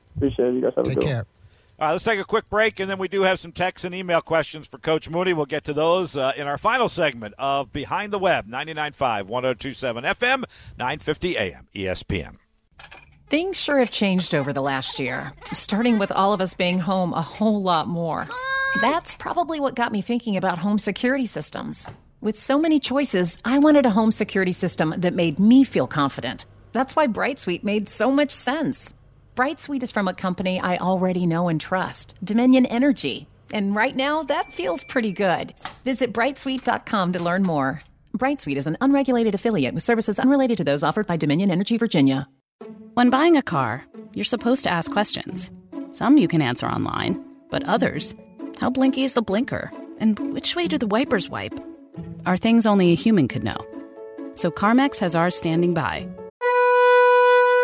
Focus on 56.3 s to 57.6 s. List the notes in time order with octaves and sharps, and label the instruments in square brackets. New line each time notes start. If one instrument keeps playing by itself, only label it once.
[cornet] B4